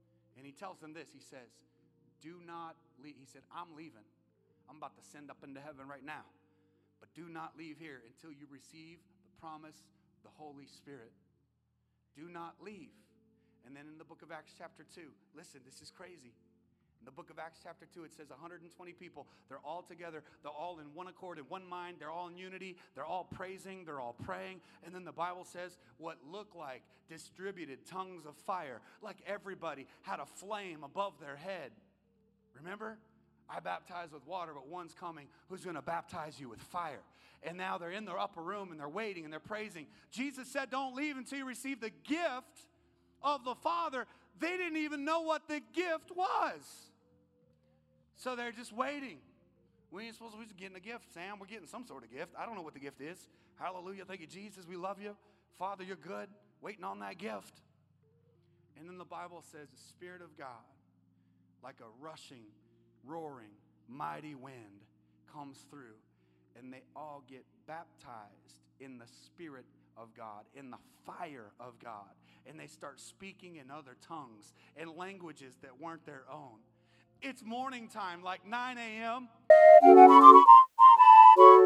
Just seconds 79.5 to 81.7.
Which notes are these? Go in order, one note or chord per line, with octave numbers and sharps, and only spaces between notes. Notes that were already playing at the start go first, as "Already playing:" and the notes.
Already playing: D#5 F5
C#4 F#4 A4 F5 G5
F#5 G#5
B5 C#6
C6 D6
B5 C#6
A#5 C6
A#5 C6
A5 B5
F#4 A4 C#5 B5 C#6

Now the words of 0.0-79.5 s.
And he tells them this He says, Do not leave. He said, I'm leaving I'm about to send up into heaven right now. But do not leave here until you receive the promise, the Holy Spirit. Do not leave. And then in the book of Acts, chapter 2, listen, this is crazy. In the book of Acts, chapter 2, it says 120 people. They're all together. They're all in one accord, in one mind. They're all in unity. They're all praising. They're all praying. And then the Bible says what looked like distributed tongues of fire, like everybody had a flame above their head. Remember? I baptize with water, but one's coming who's going to baptize you with fire. And now they're in their upper room and they're waiting and they're praising. Jesus said, Don't leave until you receive the gift of the Father. They didn't even know what the gift was. So they're just waiting. We ain't supposed to be getting a gift, Sam. We're getting some sort of gift. I don't know what the gift is. Hallelujah. Thank you, Jesus. We love you. Father, you're good. Waiting on that gift. And then the Bible says the Spirit of God, like a rushing roaring, mighty wind comes through, and they all get baptized in the Spirit of God, in the fire of God, and they start speaking in other tongues and languages that weren't their own. It's morning time, like 9 a.m.,